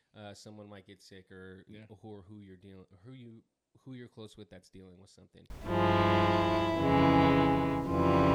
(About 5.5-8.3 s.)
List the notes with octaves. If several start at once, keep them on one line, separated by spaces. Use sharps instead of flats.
G2 F3 G#3 E4
F2 C#3 E3 G#3
F2 C#3 E3 G3 F4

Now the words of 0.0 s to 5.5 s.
uh, someone might get sick or Yeah. or who you're dealing who you who you're close with that's dealing with something.